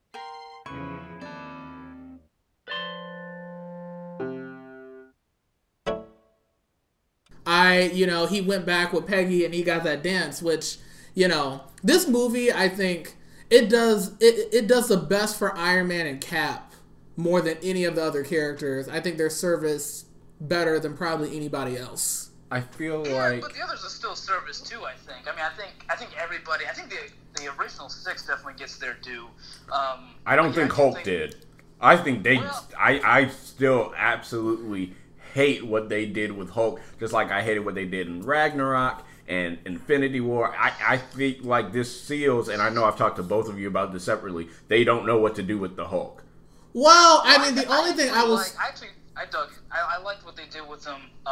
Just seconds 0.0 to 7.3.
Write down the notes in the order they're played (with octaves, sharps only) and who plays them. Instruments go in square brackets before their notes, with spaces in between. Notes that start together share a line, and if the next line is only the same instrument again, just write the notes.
[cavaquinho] A#4 G5 A#5 [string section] C6 C7
[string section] E2 C#3 F3 [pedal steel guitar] E4 B4 [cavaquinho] C#6
[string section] D#2 [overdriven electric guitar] C4 A5 [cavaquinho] D5
[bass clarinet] F3 [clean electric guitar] B4 D5 C6
[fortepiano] C3
[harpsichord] F#3 A3 D4 E4 C#5